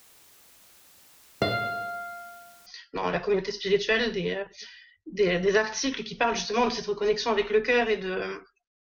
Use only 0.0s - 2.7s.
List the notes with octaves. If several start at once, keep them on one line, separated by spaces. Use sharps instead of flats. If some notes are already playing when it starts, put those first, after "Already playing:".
F5